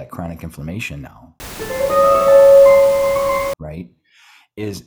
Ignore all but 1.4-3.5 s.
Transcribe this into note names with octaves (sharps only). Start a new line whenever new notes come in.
A4
C5
C#5
D#5
E5
C#5
A5
C6
C6
C#6
C6